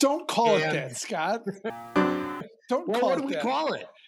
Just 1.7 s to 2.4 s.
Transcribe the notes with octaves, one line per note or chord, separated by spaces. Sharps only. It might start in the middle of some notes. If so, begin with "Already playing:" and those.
Already playing: A#2
F#2 F#3 C4 D4